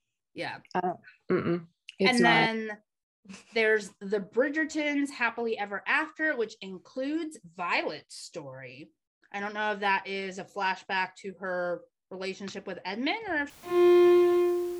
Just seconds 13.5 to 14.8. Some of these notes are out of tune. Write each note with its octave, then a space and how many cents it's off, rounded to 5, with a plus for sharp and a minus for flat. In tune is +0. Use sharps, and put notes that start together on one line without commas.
F4 +15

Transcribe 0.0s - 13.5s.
Yeah. mm-mm. And not. then there's the Bridgertons Happily Ever After, which includes Violet's story. I don't know if that is a flashback to her relationship with Edmund or if